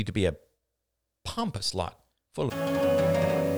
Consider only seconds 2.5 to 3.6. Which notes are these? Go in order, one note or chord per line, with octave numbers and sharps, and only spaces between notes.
E3 C#4
C#4
F#2
B3
E3 G3
A#3
F#2
B3